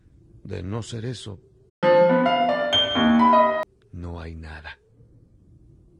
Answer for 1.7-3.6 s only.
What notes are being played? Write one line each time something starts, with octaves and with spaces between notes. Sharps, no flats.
F3
B3
F5
D5
G7
D#2
B5
D#5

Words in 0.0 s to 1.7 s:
De no ser eso,